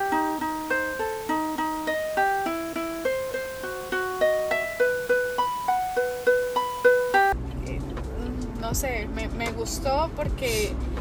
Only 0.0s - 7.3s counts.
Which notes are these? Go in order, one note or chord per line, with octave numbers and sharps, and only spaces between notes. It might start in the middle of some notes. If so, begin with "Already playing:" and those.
Already playing: G4
D#4
D#4
C5
A4
D#4
D#4
D#5
G4
E4
E4
C5
C5
F#4
F#4
D#5
E5
B4
B4
B5
F#5
B4
B4
B5
B4
G4